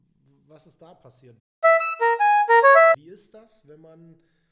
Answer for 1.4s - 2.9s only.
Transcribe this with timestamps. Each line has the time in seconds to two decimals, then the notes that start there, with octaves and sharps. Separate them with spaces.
1.64 E5
1.80 E6
2.01 A#4
2.20 G#5
2.49 A#4
2.63 C#5
2.75 E5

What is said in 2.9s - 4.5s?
Wie ist das, wenn man,